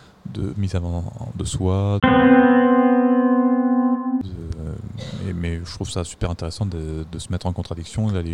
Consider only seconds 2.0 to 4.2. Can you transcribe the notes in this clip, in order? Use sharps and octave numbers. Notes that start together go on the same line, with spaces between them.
B3 C4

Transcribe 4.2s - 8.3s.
De, mais, je trouve ça super intéressant de, de se mettre en contradiction et d'aller